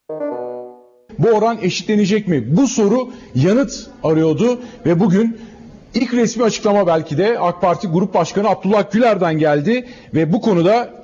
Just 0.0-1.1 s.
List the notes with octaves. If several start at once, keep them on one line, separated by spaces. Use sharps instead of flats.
D#3
D4
B2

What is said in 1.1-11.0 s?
Bu oran eşitlenecek mi? Bu soru yanıt arıyordu ve bugün İlk resmi açıklama belki de AK Parti Grup Başkanı Abdullah Güler'den geldi ve bu konuda